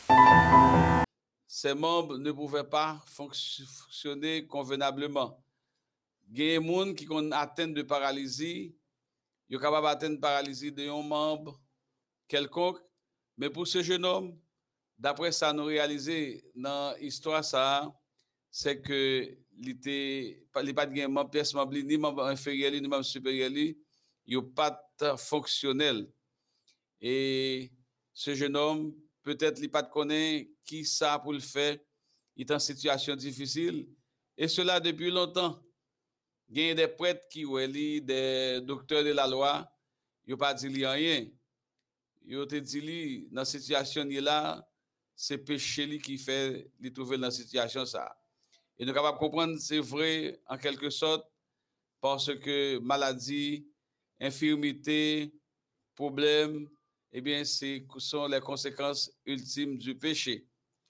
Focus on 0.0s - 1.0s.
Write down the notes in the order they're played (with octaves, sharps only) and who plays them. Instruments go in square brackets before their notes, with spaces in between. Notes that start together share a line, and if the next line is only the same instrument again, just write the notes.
[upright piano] C3 [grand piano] A5
[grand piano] B5
[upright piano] E2 [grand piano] A5
[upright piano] C3 [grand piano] B5
[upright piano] E2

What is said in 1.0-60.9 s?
Ses membres ne pouvaient pas fonctionner convenablement. Il y a des gens qui ont atteint de paralysie, ils sont capables d'atteindre paralysie de un membre quelconque, mais pour ce jeune homme, d'après ça, nous réalisé dans l'histoire, c'est que il n'était pas de membre pièce ni membre inférieur, ni membre supérieur, il n'est pas fonctionnel. Ce jeune homme, peut-être, il pas de connaître qui ça pour le faire? Il est en situation difficile. Et cela depuis longtemps. Il y a des prêtres qui ont des docteurs de la loi, ils n'ont pas dit rien yo te dit dans situation là c'est péché qui fait li trouver dans situation ça et nous capable comprendre c'est vrai en quelque sorte parce que maladie infirmité problème eh bien c'est sont les conséquences ultimes du péché